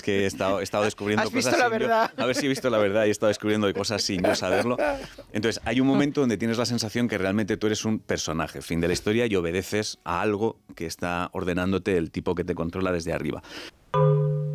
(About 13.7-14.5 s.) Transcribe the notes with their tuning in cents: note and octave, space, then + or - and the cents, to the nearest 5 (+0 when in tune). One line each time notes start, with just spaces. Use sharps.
D3 +25 G#4 +0 B5 +15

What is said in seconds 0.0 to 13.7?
que he estado, he estado descubriendo ¿Has visto cosas. la sin yo- verdad? a ver si he visto la verdad y he estado descubriendo cosas sin yo saberlo. Entonces, hay un momento donde tienes la sensación que realmente tú eres un personaje, fin de la historia, y obedeces a algo que está ordenándote el tipo que te controla desde arriba.